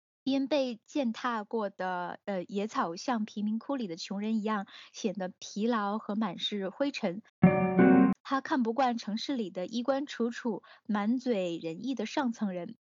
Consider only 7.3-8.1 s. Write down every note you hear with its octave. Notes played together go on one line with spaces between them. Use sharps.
F#3 D5
F#3 G3 A#3 C4 F#4